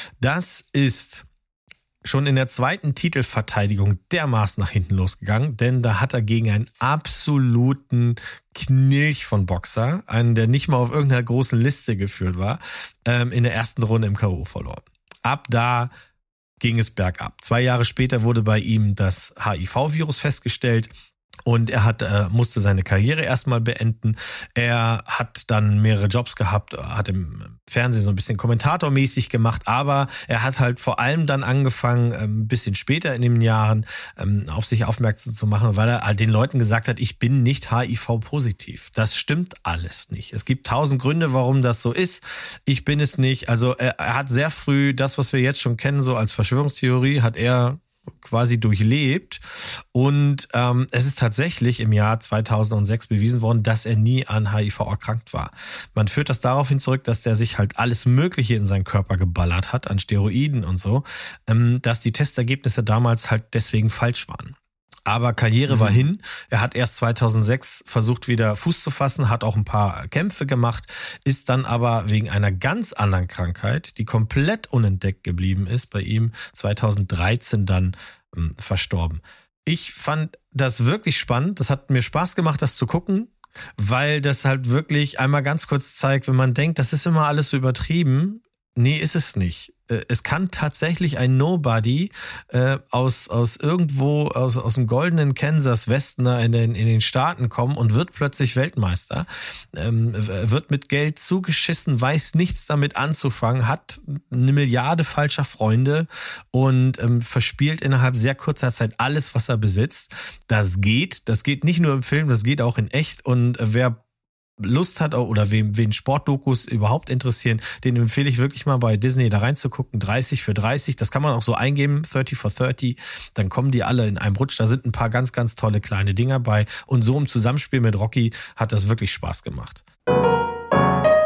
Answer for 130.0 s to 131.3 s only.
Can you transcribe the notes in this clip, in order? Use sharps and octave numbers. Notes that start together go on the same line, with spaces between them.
E2 C#3 F#3 A3 B4
A#4
E2 C#3 F#3 A3 C#5
D#5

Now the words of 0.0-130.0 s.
Das ist schon in der zweiten Titelverteidigung dermaßen nach hinten losgegangen, denn da hat er gegen einen absoluten Knilch von Boxer, einen, der nicht mal auf irgendeiner großen Liste geführt war, ähm, in der ersten Runde im K.O. verloren. Ab da ging es bergab. Zwei Jahre später wurde bei ihm das HIV-Virus festgestellt und er hat, äh, musste seine Karriere erstmal beenden. Er hat dann mehrere Jobs gehabt, hat im Fernsehen so ein bisschen kommentatormäßig gemacht, aber er hat halt vor allem dann angefangen, ähm, ein bisschen später in den Jahren ähm, auf sich aufmerksam zu machen, weil er den Leuten gesagt hat, ich bin nicht HIV-positiv. Das stimmt alles nicht. Es gibt tausend Gründe, warum das so ist. Ich bin es nicht. Also er, er hat sehr früh das, was wir jetzt schon kennen, so als Verschwörungstheorie, hat er quasi durchlebt. Und ähm, es ist tatsächlich im Jahr 2006 bewiesen worden, dass er nie an HIV erkrankt war. Man führt das daraufhin zurück, dass der sich halt alles Mögliche in seinen Körper geballert hat, an Steroiden und so, ähm, dass die Testergebnisse damals halt deswegen falsch waren. Aber Karriere mhm. war hin. Er hat erst 2006 versucht, wieder Fuß zu fassen, hat auch ein paar Kämpfe gemacht, ist dann aber wegen einer ganz anderen Krankheit, die komplett unentdeckt geblieben ist, bei ihm 2013 dann ähm, verstorben. Ich fand das wirklich spannend. Das hat mir Spaß gemacht, das zu gucken, weil das halt wirklich einmal ganz kurz zeigt, wenn man denkt, das ist immer alles so übertrieben. Nee, ist es nicht. Äh, es kann tatsächlich ein Nobody äh, aus, aus irgendwo, aus, aus dem goldenen Kansas Westerner in den, in den Staaten kommen und wird plötzlich Weltmeister, ähm, wird mit Geld zugeschissen, weiß nichts damit anzufangen, hat eine Milliarde falscher Freunde und ähm, verspielt innerhalb sehr kurzer Zeit alles, was er besitzt. Das geht, das geht nicht nur im Film, das geht auch in echt und äh, wer Lust hat oder wem, wen Sportdokus überhaupt interessieren, den empfehle ich wirklich mal bei Disney da reinzugucken. 30 für 30, das kann man auch so eingeben, 30 for 30, dann kommen die alle in einem Rutsch. Da sind ein paar ganz, ganz tolle kleine Dinger bei. Und so im Zusammenspiel mit Rocky hat das wirklich Spaß gemacht.